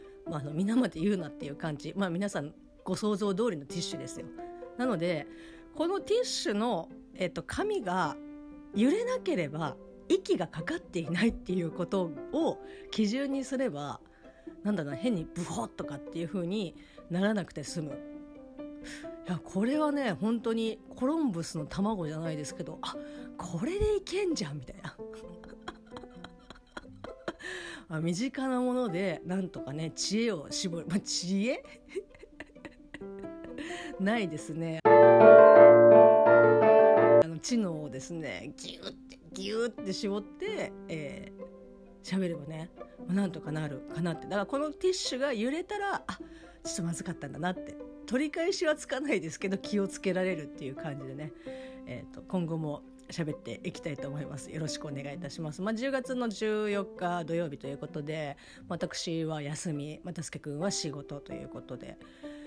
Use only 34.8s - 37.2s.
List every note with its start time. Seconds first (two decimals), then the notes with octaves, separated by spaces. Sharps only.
34.85 A#2 A4
35.02 G4
35.20 A3 D4 A#4
35.38 C5
35.55 A#2
35.91 A3 D4
36.26 A#2 A#4
36.43 A4
36.61 A3 D4 A4
36.79 G4
36.96 A#2 A4